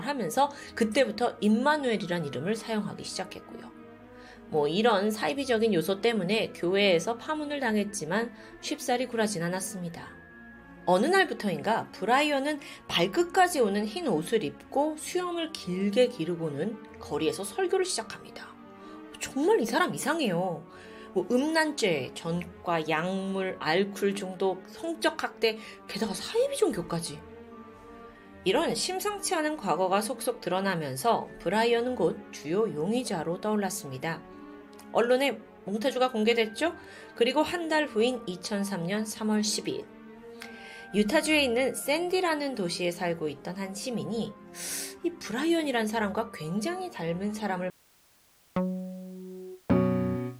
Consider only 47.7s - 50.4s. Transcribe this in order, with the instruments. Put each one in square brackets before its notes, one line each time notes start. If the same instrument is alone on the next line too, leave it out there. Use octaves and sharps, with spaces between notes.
[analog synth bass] F#3
[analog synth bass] F#2 [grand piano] B2 C#4